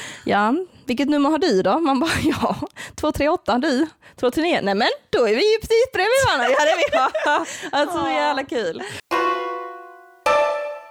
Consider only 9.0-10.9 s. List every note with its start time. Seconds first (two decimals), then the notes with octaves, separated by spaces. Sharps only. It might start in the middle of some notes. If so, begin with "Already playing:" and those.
9.11 F4 F#4 B4
10.26 D5 E5 A5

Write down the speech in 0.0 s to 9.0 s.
Ja, vilket nummer har du då? Man bara, ja, 238, du, 239. Nej men då är vi ju precis bredvid varandra. Ja det är vi. Alltså så jävla kul.